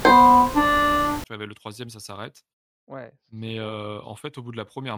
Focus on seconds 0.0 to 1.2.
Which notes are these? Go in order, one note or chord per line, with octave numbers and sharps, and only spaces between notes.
B3 C5
D4